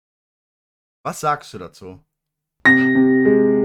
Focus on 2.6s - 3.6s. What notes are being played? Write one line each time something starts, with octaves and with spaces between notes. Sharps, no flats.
C3 A#6
C3
G#3